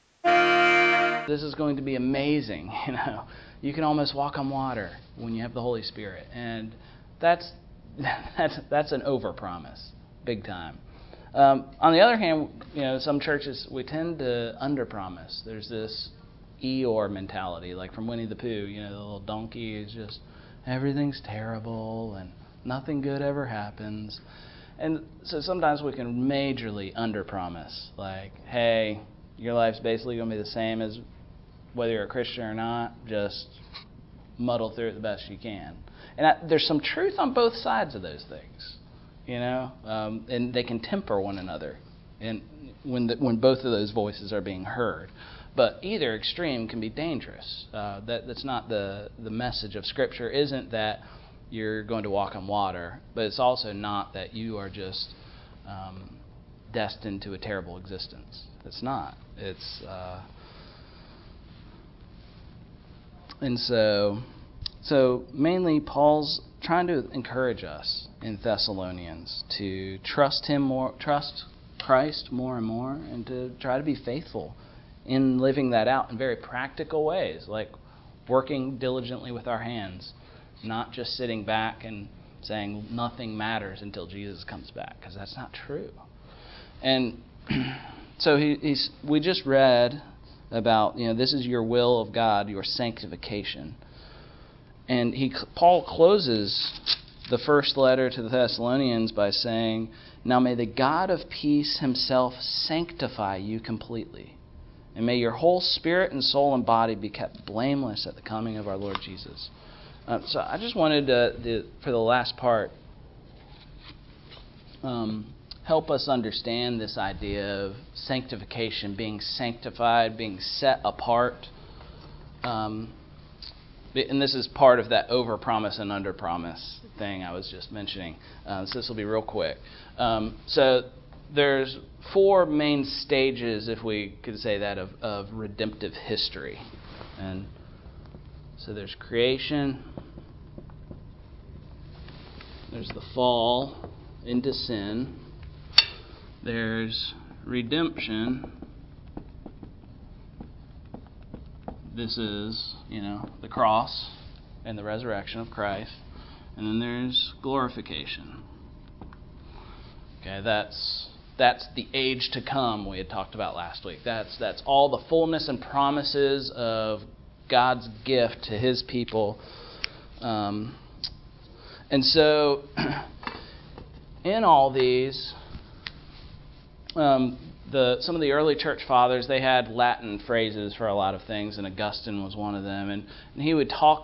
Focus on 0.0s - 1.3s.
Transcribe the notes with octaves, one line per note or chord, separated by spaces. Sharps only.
D#3 A#3 F4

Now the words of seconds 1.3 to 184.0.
this is going to be amazing. You know you can almost walk on water when you have the Holy Spirit. And that's that's that's an overpromise big time. Um, on the other hand, you know, some churches we tend to underpromise. There's this Eeyore mentality, like from Winnie the Pooh. You know, the little donkey is just everything's terrible and nothing good ever happens. And so sometimes we can majorly underpromise, like, hey, your life's basically going to be the same as whether you're a Christian or not. Just muddle through it the best you can. And I, there's some truth on both sides of those things you know, um, and they can temper one another, and when the, when both of those voices are being heard. But either extreme can be dangerous. Uh, that that's not the the message of Scripture. Isn't that you're going to walk on water, but it's also not that you are just um, destined to a terrible existence. It's not. It's uh, and so so mainly Paul's trying to encourage us in Thessalonians to trust him more, trust Christ more and more, and to try to be faithful in living that out in very practical ways, like working diligently with our hands, not just sitting back and saying nothing matters until Jesus comes back, because that's not true. And so he, he's, we just read about, you know, this is your will of God, your sanctification. And he, Paul closes the first letter to the Thessalonians by saying, Now may the God of peace himself sanctify you completely, and may your whole spirit and soul and body be kept blameless at the coming of our Lord Jesus. Uh, so I just wanted to, for the last part, um, help us understand this idea of sanctification, being sanctified, being set apart. Um, and this is part of that over promise and under promise thing I was just mentioning. Uh, so this will be real quick. Um, so there's four main stages, if we could say that, of, of redemptive history. And so there's creation, there's the fall into sin, there's redemption. This is, you know, the cross and the resurrection of Christ. And then there's glorification. Okay, that's that's the age to come we had talked about last week. That's that's all the fullness and promises of God's gift to His people. Um, and so, in all these, um, the some of the early church fathers they had Latin phrases for a lot of things, and Augustine was one of them. And, and he would talk